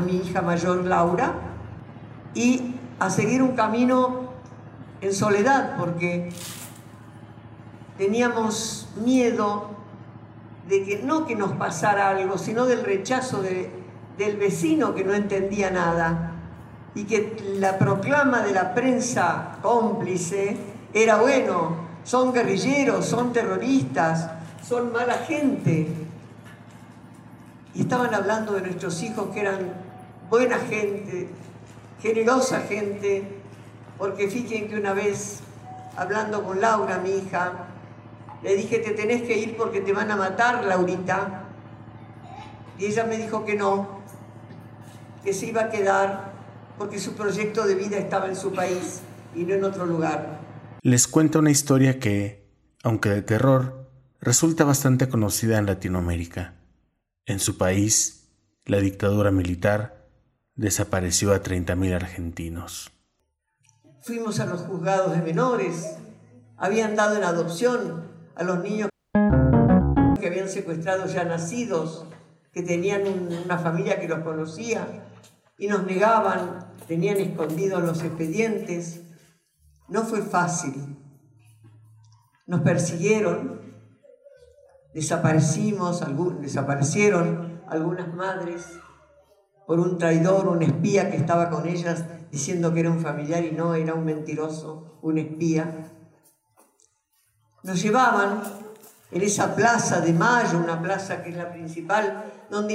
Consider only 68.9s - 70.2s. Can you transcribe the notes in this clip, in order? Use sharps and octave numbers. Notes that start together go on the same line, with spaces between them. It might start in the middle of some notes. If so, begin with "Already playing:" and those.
G#3
D2 C3
B1 A#2 D3 A#3
F#2 A2 F#3 B3
C#2
E1 A#1 C#4